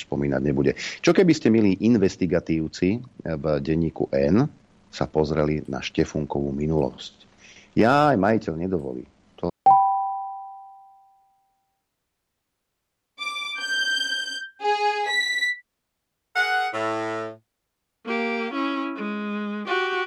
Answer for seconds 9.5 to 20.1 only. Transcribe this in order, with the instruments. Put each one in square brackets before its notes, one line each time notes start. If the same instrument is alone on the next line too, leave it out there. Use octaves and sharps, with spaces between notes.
[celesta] G5 B5
[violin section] D6
G6
G#4
B6
[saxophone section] G#4 A#4 F#5
A2
[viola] A#3 G4
C#4 E4
G#3
F#4 G4